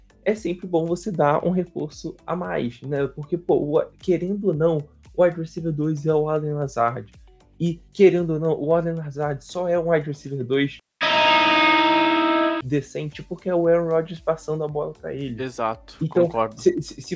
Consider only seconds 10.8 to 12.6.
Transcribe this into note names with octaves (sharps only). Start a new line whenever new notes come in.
D#4 E4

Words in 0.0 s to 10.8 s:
é sempre bom você dar um reforço a mais, né? Porque, pô, querendo ou não, o wide receiver 2 é o Allen Lazard. E, querendo ou não, o Allen Lazard só é um wide receiver 2